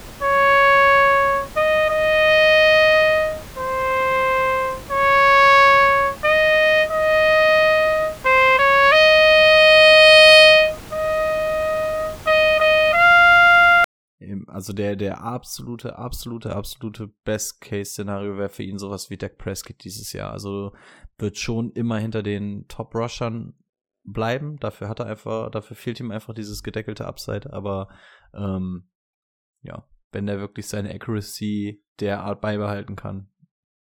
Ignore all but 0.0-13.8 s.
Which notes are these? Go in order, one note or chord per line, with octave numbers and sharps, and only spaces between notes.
C#5
D#5
D#5
C5
C#5
D#5
D#5
C5
C#5
D#5
D#5
D#5
D#5
F5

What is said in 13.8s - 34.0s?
also der, der absolute, absolute, absolute Best-Case-Szenario wäre für ihn sowas wie Dak Prescott dieses Jahr. Also wird schon immer hinter den Top-Rushern bleiben. Dafür hat er einfach, dafür fehlt ihm einfach dieses gedeckelte Upside. Aber ähm, ja, wenn er wirklich seine Accuracy derart beibehalten kann,